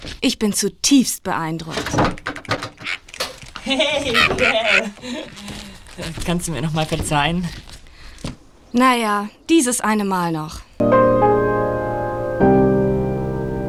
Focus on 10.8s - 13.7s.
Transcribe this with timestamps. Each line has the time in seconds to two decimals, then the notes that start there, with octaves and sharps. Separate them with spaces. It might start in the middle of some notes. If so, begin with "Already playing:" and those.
Already playing: A#2 G3 D4 D#5 D#6
10.92 C5 C6
11.21 G#4 G#5
12.40 C2 C3 D#3 G3 C4 G4 G5